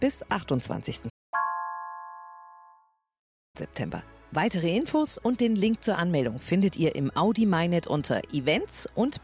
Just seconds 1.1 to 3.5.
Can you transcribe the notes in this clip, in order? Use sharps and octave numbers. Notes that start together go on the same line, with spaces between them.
F5 A5 C6 C#6 F6 G#6